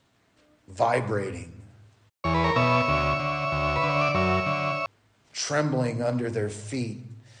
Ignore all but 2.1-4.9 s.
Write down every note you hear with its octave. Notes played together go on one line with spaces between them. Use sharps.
E2 C#5
B4
A#4 C#5
B2 C#5 E5
D2
D3
D2
B4
D3
C#5
D5
F#2 C#5 E5
D3